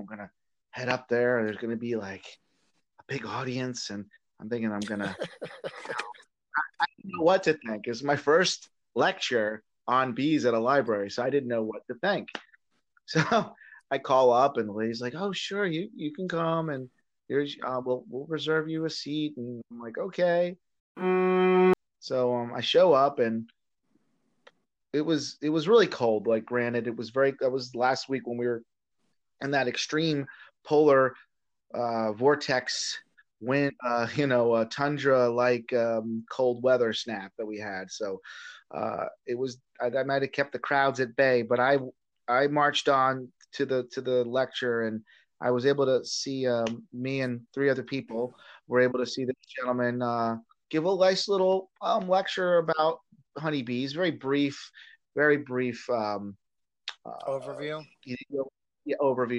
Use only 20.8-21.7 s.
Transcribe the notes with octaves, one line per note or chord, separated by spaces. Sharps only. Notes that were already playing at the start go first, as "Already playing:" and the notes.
F#3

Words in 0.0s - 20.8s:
I'm going to head up there. There's going to be like a big audience, and I'm thinking I'm going to. I didn't know what to think. It's my first lecture on bees at a library, so I didn't know what to think. So I call up and the lady's like, "Oh, sure, you you can come and here's uh, we'll we'll reserve you a seat." And I'm like, "Okay."